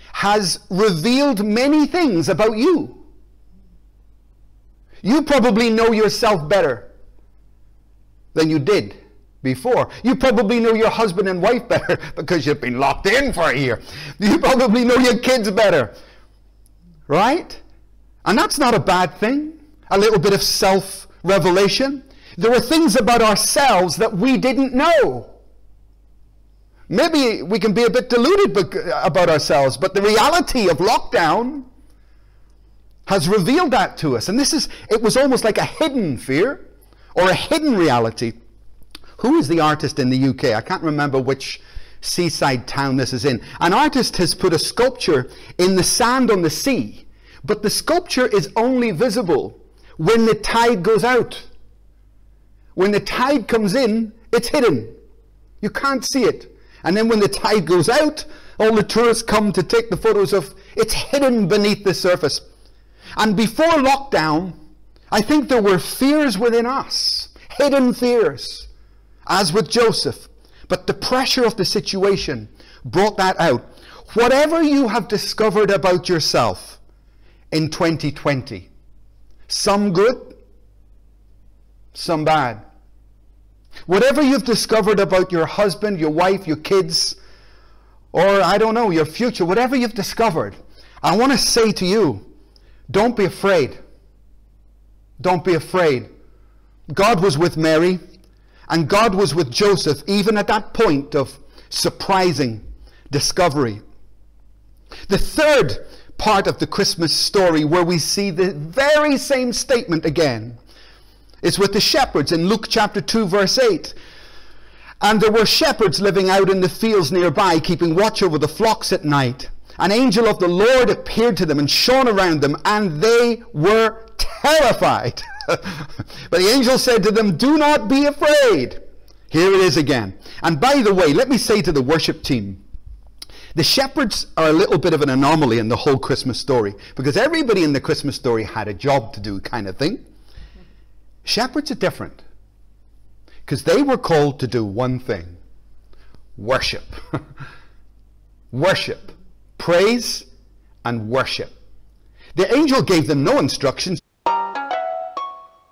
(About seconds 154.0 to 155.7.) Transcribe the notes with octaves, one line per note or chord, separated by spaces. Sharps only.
G3 D#5 A#5
C#4
E5 F#5
C#6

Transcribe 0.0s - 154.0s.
has revealed many things about you. You probably know yourself better than you did before. You probably know your husband and wife better because you've been locked in for a year. You probably know your kids better. Right? And that's not a bad thing. A little bit of self revelation. There were things about ourselves that we didn't know. Maybe we can be a bit deluded about ourselves, but the reality of lockdown has revealed that to us. And this is, it was almost like a hidden fear or a hidden reality. Who is the artist in the UK? I can't remember which seaside town this is in. An artist has put a sculpture in the sand on the sea, but the sculpture is only visible when the tide goes out. When the tide comes in, it's hidden. You can't see it. And then when the tide goes out, all the tourists come to take the photos of it's hidden beneath the surface. And before lockdown, I think there were fears within us, hidden fears, as with Joseph. But the pressure of the situation brought that out. Whatever you have discovered about yourself in 2020, some good, some bad. Whatever you've discovered about your husband, your wife, your kids, or I don't know, your future, whatever you've discovered, I want to say to you, don't be afraid. Don't be afraid. God was with Mary, and God was with Joseph, even at that point of surprising discovery. The third part of the Christmas story, where we see the very same statement again, is with the shepherds in Luke chapter 2, verse 8. And there were shepherds living out in the fields nearby, keeping watch over the flocks at night. An angel of the Lord appeared to them and shone around them, and they were terrified. but the angel said to them, Do not be afraid. Here it is again. And by the way, let me say to the worship team, the shepherds are a little bit of an anomaly in the whole Christmas story because everybody in the Christmas story had a job to do, kind of thing. Shepherds are different because they were called to do one thing worship. worship. Praise and worship. The angel gave them no instructions,